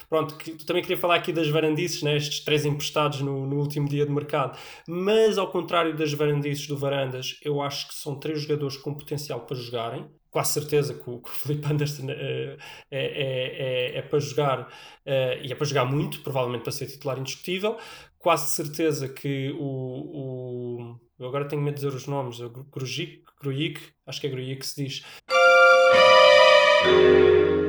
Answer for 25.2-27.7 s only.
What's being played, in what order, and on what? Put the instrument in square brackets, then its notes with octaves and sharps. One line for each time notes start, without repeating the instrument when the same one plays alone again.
[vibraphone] C5 F5 [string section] D6 F6
[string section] D5 D#5 B5
[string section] F2 D#3 [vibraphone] F#4 G#4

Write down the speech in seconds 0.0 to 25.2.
Pronto, que, também queria falar aqui das varandices, né? estes três emprestados no, no último dia de mercado. Mas ao contrário das varandices do Varandas, eu acho que são três jogadores com potencial para jogarem. Quase certeza que o, que o Felipe Anderson é, é, é, é, para jogar uh, e é para jogar muito, provavelmente para ser titular indiscutível. Quase certeza que o, o eu agora tenho medo de dizer os nomes, Grujic, Grujic acho que é Grujic que se diz,